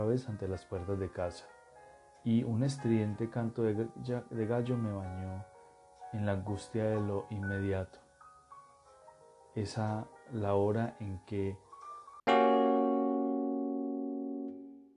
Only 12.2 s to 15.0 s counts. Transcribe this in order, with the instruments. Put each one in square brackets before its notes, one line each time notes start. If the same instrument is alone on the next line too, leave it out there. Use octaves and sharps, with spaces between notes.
[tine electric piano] A#3 C#4 F#4 G4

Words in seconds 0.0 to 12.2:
vez ante las puertas de casa y un estridente canto de gallo me bañó en la angustia de lo inmediato. Esa la hora en que